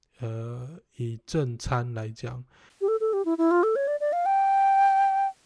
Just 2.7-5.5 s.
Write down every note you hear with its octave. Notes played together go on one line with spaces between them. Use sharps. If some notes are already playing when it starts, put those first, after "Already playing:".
G4
A4
A4
G4
E4
E4
F4
A4
C#5
D5
D5
F5
G5